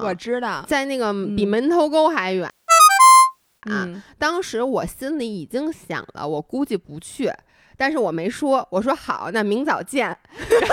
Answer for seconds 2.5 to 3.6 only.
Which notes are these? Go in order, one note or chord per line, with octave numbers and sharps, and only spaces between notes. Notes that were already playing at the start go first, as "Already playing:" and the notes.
E5
D#6
G5
C6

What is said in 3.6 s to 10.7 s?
嗯当时我心里已经想了，我估计不去。但是我没说，我说好，那明早见。